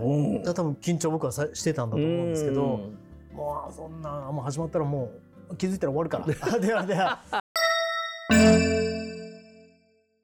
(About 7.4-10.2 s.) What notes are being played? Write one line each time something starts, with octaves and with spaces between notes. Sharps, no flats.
E5 A#6
F2 A3 D7 E7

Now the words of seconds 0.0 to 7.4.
うん。多分緊張僕はさしてたんだと思うんですけど、うん。もうそんなもう始まったらもう気づいたら終わるから。でで